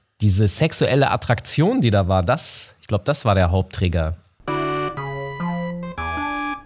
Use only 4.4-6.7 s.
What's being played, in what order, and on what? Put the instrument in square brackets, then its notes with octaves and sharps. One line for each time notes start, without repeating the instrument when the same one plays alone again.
[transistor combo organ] D3 F#4 D5 [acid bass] E4
[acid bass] C#3 [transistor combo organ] B5
[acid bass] F3
[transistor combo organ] C5
[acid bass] E2 [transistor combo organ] G#5 D6
[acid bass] D4